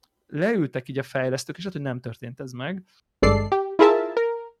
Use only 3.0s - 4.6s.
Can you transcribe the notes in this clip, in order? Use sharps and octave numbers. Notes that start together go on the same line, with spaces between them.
G#1 G2 G#3 A4 D5 C7
G4
E4 F4 G#4 A#4 E5 A5
A#4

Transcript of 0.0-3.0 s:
leültek így a fejlesztők, és hát, hogy nem történt ez meg,